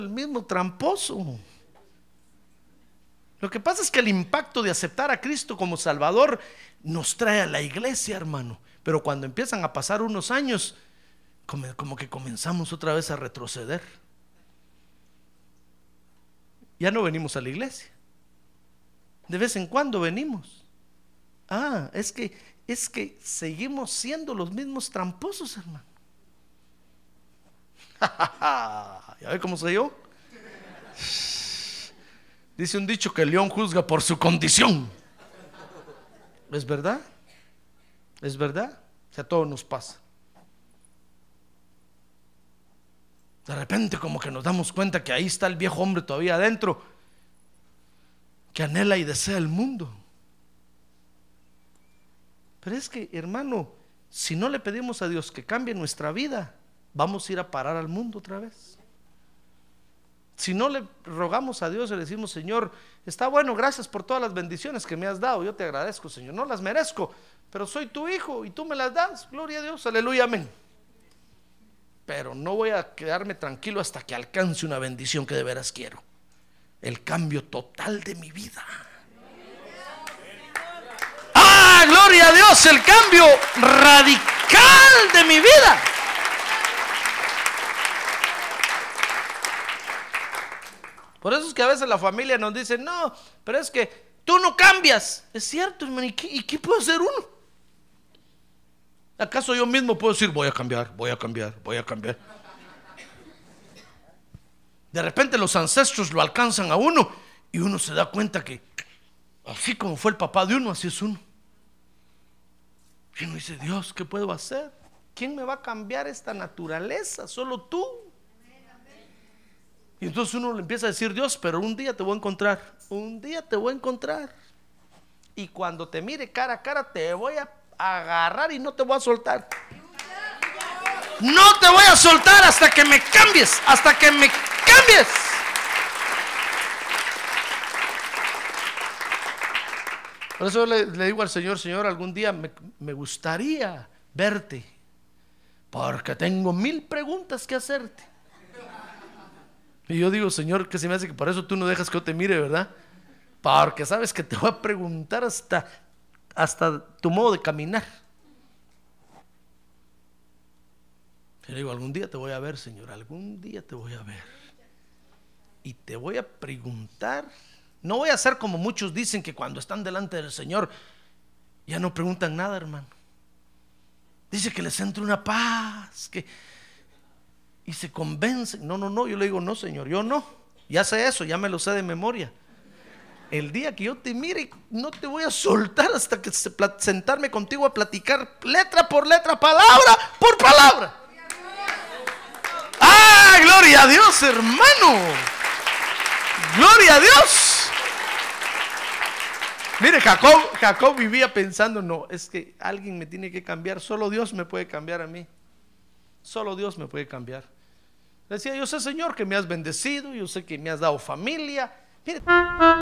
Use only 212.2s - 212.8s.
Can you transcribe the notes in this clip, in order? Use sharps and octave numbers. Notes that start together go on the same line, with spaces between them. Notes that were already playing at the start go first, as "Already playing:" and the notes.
F4
E4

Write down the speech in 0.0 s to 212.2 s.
el mismo tramposo. Lo que pasa es que el impacto de aceptar a Cristo como Salvador nos trae a la iglesia, hermano. Pero cuando empiezan a pasar unos años, como, como que comenzamos otra vez a retroceder. Ya no venimos a la iglesia. De vez en cuando venimos. Ah, es que es que seguimos siendo los mismos tramposos, hermano. ¿Ya ve cómo soy yo? Dice un dicho que el león juzga por su condición. ¿Es verdad? ¿Es verdad? O sea, todo nos pasa. De repente como que nos damos cuenta que ahí está el viejo hombre todavía adentro, que anhela y desea el mundo. Pero es que, hermano, si no le pedimos a Dios que cambie nuestra vida, vamos a ir a parar al mundo otra vez. Si no le rogamos a Dios y le decimos, Señor, está bueno, gracias por todas las bendiciones que me has dado, yo te agradezco, Señor, no las merezco, pero soy tu hijo y tú me las das, gloria a Dios, aleluya, amén. Pero no voy a quedarme tranquilo hasta que alcance una bendición que de veras quiero. El cambio total de mi vida. ¡Ah, gloria a Dios! El cambio radical de mi vida. Por eso es que a veces la familia nos dice, no, pero es que tú no cambias. Es cierto, hermano, ¿y qué, y puede hacer uno? ¿Acaso yo mismo puedo decir, voy a cambiar, voy a cambiar, voy a cambiar? De repente los ancestros lo alcanzan a uno y uno se da cuenta que así como fue el papá de uno, así es uno. Y uno dice, Dios, ¿qué puedo hacer? ¿Quién me va a cambiar esta naturaleza? Solo tú. Y entonces uno le empieza a decir, Dios, pero un día te voy a encontrar, un día te voy a encontrar. Y cuando te mire cara a cara, te voy a agarrar y no te voy a soltar. No te voy a soltar hasta que me cambies, hasta que me cambies. Por eso le, le digo al Señor, Señor, algún día me, me gustaría verte, porque tengo mil preguntas que hacerte. Y yo digo, Señor, que se me hace que por eso tú no dejas que yo te mire, ¿verdad? Porque sabes que te voy a preguntar hasta, hasta tu modo de caminar. Y le digo, algún día te voy a ver, Señor, algún día te voy a ver. Y te voy a preguntar. No voy a hacer como muchos dicen que cuando están delante del Señor ya no preguntan nada, hermano. Dice que les entre una paz, que y se convencen. No, no, no, yo le digo, no, Señor, yo no. Ya sé eso, ya me lo sé de memoria. El día que yo te mire, no te voy a soltar hasta que se sentarme contigo a platicar letra por letra, palabra por palabra. ¡Ah, gloria a Dios, hermano! ¡Gloria a Dios! Mire, Jacob, Jacob vivía pensando, no, es que alguien me tiene que cambiar, solo Dios me puede cambiar a mí. Solo Dios me puede cambiar. Decía, yo sé, Señor, que me has bendecido, yo sé que me has dado familia. Mire,